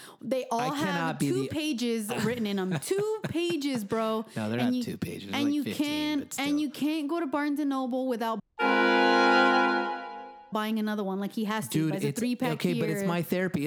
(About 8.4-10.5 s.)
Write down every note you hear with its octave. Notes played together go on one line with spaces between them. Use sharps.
G#3 C4 F4 A#4 B4 G#5